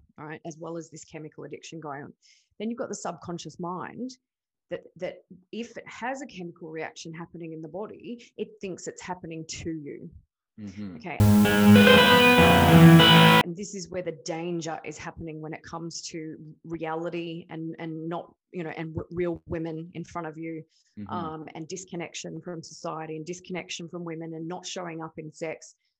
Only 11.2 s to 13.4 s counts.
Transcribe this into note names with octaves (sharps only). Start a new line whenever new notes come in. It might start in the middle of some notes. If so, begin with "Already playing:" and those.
Already playing: G#2
G#3
F2 B4
C5
B4
B3
F2
E3
A3 B4